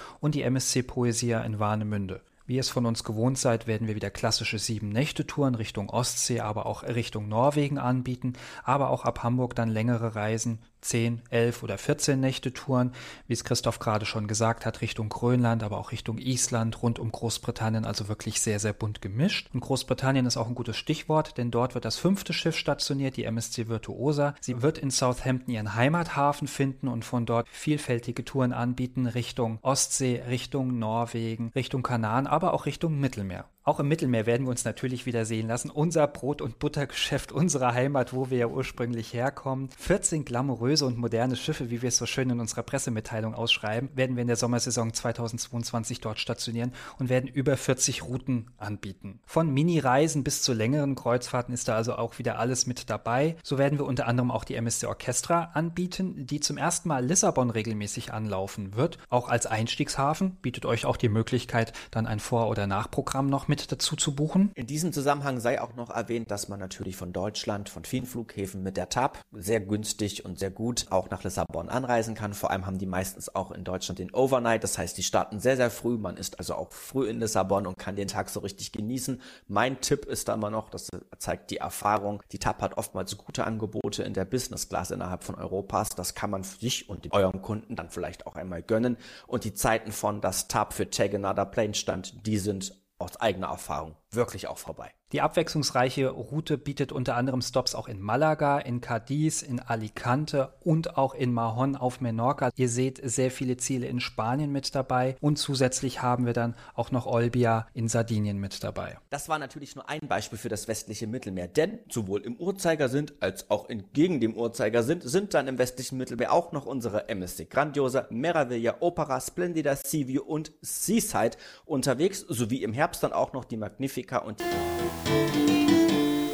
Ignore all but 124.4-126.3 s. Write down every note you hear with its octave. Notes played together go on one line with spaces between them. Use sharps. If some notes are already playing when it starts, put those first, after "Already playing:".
Already playing: F4
E2
E2
D3 E4
F4
D3
F4
E2
E4
D3 F4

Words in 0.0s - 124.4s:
und die MSC Poesia in Warnemünde. Wie ihr es von uns gewohnt seid, werden wir wieder klassische Sieben-Nächte-Touren Richtung Ostsee, aber auch Richtung Norwegen anbieten, aber auch ab Hamburg dann längere Reisen 10, 11 oder 14 Nächte Touren, wie es Christoph gerade schon gesagt hat, Richtung Grönland, aber auch Richtung Island, rund um Großbritannien, also wirklich sehr, sehr bunt gemischt. Und Großbritannien ist auch ein gutes Stichwort, denn dort wird das fünfte Schiff stationiert, die MSC Virtuosa. Sie wird in Southampton ihren Heimathafen finden und von dort vielfältige Touren anbieten Richtung Ostsee, Richtung Norwegen, Richtung Kanaren, aber auch Richtung Mittelmeer. Auch im Mittelmeer werden wir uns natürlich wieder sehen lassen. Unser Brot- und Buttergeschäft, unsere Heimat, wo wir ja ursprünglich herkommen. 14 glamouröse und moderne Schiffe, wie wir es so schön in unserer Pressemitteilung ausschreiben, werden wir in der Sommersaison 2022 dort stationieren und werden über 40 Routen anbieten. Von Mini-Reisen bis zu längeren Kreuzfahrten ist da also auch wieder alles mit dabei. So werden wir unter anderem auch die MSC Orchestra anbieten, die zum ersten Mal Lissabon regelmäßig anlaufen wird. Auch als Einstiegshafen bietet euch auch die Möglichkeit, dann ein Vor- oder Nachprogramm noch mit mit dazu zu buchen. In diesem Zusammenhang sei auch noch erwähnt, dass man natürlich von Deutschland, von vielen Flughäfen mit der TAP sehr günstig und sehr gut auch nach Lissabon anreisen kann. Vor allem haben die meistens auch in Deutschland den Overnight. Das heißt, die starten sehr, sehr früh. Man ist also auch früh in Lissabon und kann den Tag so richtig genießen. Mein Tipp ist da immer noch, das zeigt die Erfahrung. Die TAP hat oftmals gute Angebote in der Business Class innerhalb von Europas. Das kann man sich und euren Kunden dann vielleicht auch einmal gönnen. Und die Zeiten von das TAP für Take Another Plane stand, die sind aus eigener Erfahrung wirklich auch vorbei. Die abwechslungsreiche Route bietet unter anderem Stops auch in Malaga, in Cadiz, in Alicante und auch in Mahon auf Menorca. Ihr seht sehr viele Ziele in Spanien mit dabei und zusätzlich haben wir dann auch noch Olbia in Sardinien mit dabei. Das war natürlich nur ein Beispiel für das westliche Mittelmeer, denn sowohl im Uhrzeigersinn als auch entgegen dem Uhrzeigersinn sind dann im westlichen Mittelmeer auch noch unsere MSC Grandiosa, Meraviglia, Opera, Splendida, Seaview und Seaside unterwegs, sowie im Herbst dann auch noch die Magnifica und